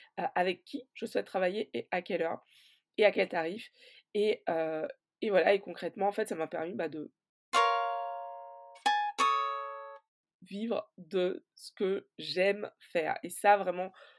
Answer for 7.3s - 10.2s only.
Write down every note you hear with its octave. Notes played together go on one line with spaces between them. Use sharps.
A#4 C#5 F5 C6
G#5 A5
A4 C#5 D#6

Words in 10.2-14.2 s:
vivre de ce que j'aime faire. Et ça, vraiment,